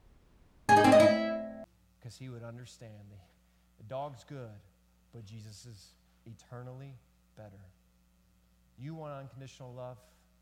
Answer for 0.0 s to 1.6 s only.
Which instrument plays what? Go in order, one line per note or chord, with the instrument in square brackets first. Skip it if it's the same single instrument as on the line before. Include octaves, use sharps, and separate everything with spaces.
[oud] G#4
D#4
C4
D#5
E4